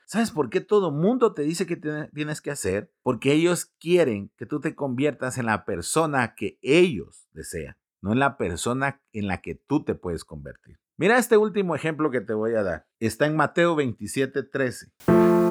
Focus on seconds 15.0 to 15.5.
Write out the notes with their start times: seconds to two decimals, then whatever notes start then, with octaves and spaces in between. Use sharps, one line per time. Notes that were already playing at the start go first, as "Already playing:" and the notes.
15.08 F3 A3